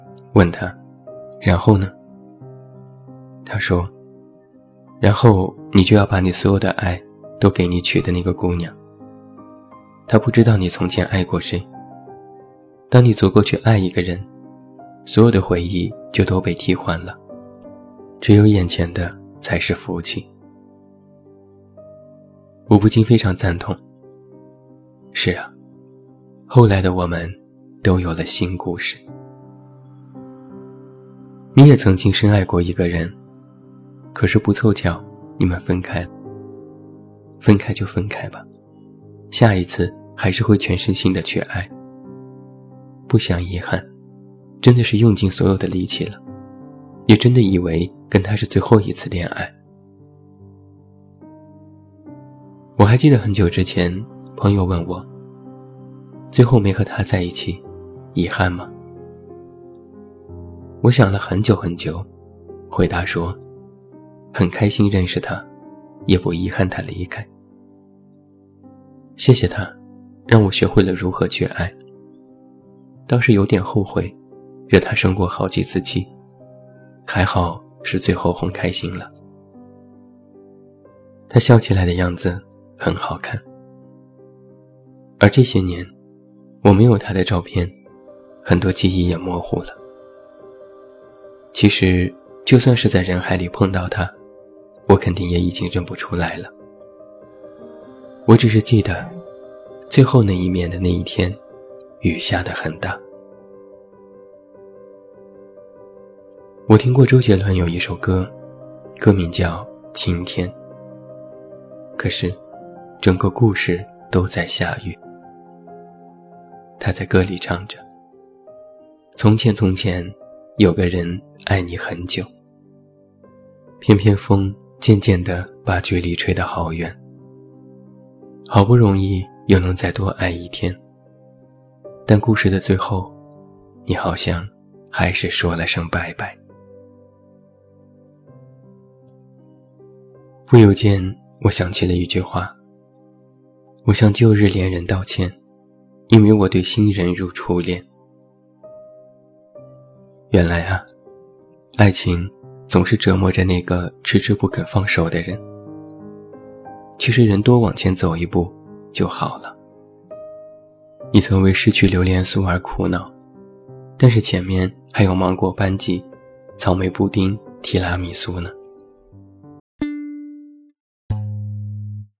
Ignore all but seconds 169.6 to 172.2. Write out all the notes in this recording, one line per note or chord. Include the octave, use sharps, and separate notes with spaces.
D4
G#2